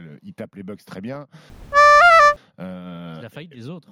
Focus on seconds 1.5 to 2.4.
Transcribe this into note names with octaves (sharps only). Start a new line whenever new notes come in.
D5
F5
E5
D5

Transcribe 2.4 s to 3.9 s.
Euh, C'est la faillite des autres.